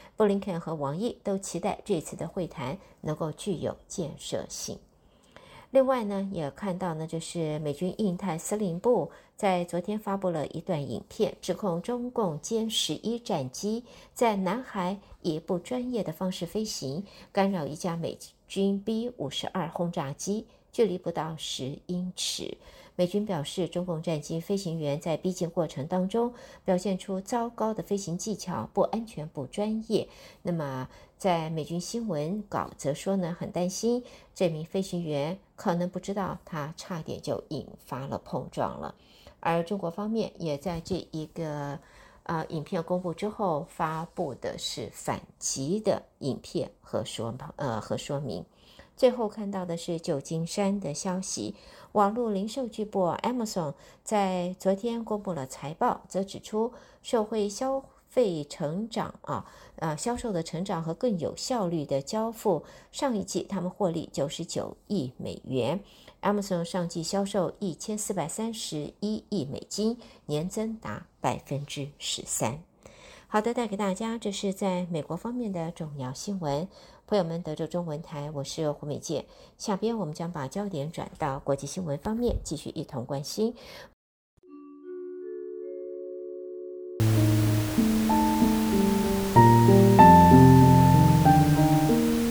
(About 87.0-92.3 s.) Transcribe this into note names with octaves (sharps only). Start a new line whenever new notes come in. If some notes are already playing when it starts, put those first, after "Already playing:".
Already playing: A2
D#4
D#4
A3
D#4 A5
A3
G3
G3
A#2 A#5
G3
F2 A5
C3
F2
D#3
D3 G5
D#4
A#3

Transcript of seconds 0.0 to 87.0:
布林肯和王毅都期待这次的会谈能够具有建设性。另外呢，也看到呢，就是美军印太司令部在昨天发布了一段影片，指控中共歼十一战机在南海以不专业的方式飞行，干扰一架美 军 B 五十二轰炸机。距离不到十英尺。美军表示，中共战机飞行员在逼近过程当中表现出糟糕的飞行技巧，不安全、不专业。那么，在美军新闻稿则说呢，很担心这名飞行员可能不知道他差点就引发了碰撞了。而中国方面也在这一个呃影片公布之后，发布的是反击的影片和说呃和说明。最后看到的是旧金山的消息，网络零售巨擘 Amazon 在昨天公布了财报，则指出 社会消费成长啊，呃，销售的成长和更有效率的交付，上一季他们获利九十九亿美元。Amazon 上季销售一千四百三十一亿美金，年增达百分之十三。好的，带给大家，这是在美国方面的重要新闻。朋友们，德州中文台，我是胡美健。下边我们将把焦点转到国际新闻方面，继续一同关心。